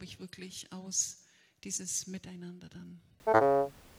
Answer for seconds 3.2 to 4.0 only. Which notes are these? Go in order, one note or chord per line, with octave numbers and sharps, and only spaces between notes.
A3
A2
C#3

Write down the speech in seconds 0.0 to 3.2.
ich, wirklich aus, dieses Miteinander dann,